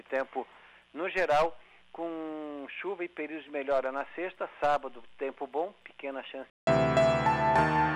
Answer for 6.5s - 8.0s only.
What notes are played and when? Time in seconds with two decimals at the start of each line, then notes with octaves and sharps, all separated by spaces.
6.67 D2 C3 E3 E5
6.97 E5
7.26 A5
7.56 D#2 D#3 A5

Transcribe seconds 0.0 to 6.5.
tempo, no geral, com chuva e períodos de melhora na sexta, sábado, tempo bom, pequena chance